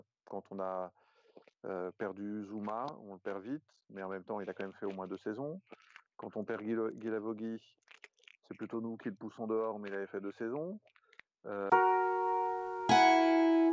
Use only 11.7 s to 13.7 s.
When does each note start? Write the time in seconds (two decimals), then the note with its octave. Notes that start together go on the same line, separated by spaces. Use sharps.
11.72 F#4 A#4
12.89 E4 F#5 G#5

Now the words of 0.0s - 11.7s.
Quand on a perdu Zuma, on le perd vite, mais en même temps, il a quand même fait au moins deux saisons. Quand on perd Guilavogui, c'est plutôt nous qui le poussons dehors, mais il avait fait deux saisons.